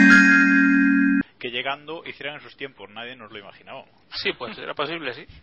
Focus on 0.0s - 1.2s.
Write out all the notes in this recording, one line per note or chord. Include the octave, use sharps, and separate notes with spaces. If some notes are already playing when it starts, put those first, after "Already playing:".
Already playing: G3 A#3 C#4 G6 G#6 A#6 C7 D#7
F6 G#6